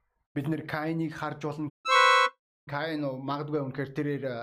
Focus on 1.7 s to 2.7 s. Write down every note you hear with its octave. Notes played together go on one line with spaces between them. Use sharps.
B4 C5 C#6 E6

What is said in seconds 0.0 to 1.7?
Бид нэр Каиныг харж болно.